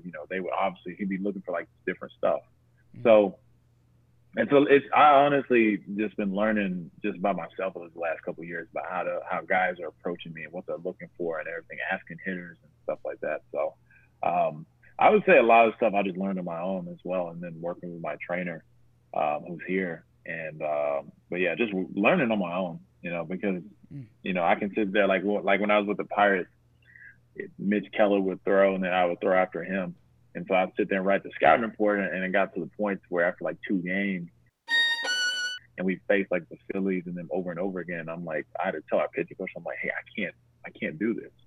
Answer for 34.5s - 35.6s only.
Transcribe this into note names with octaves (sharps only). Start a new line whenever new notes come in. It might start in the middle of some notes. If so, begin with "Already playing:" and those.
A#5 A#6
F#6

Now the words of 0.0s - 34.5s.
you know they would obviously he'd be looking for like different stuff. Mm-hmm. So and so it's I honestly just been learning just by myself over the last couple years about how to how guys are approaching me and what they're looking for and everything, asking hitters and stuff like that. So um, I would say a lot of stuff I just learned on my own as well, and then working with my trainer um, who's here. And um, but yeah, just learning on my own, you know, because mm. you know I can sit there like like when I was with the Pirates, Mitch Keller would throw and then I would throw after him and so I'd sit there and write the scouting report, and it got to the point where after like two games,